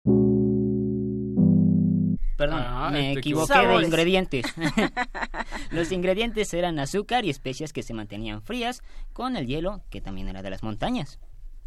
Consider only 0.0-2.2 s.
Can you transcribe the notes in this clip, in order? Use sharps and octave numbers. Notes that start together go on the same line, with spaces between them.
C#2 B2 G#3 C#4 F#4
G2 E3 G3 B3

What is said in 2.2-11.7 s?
Perdón, Ah, me te equivoqué de ingredientes. Los ingredientes eran azúcar y especias que se mantenían frías con el hielo que también era de las montañas.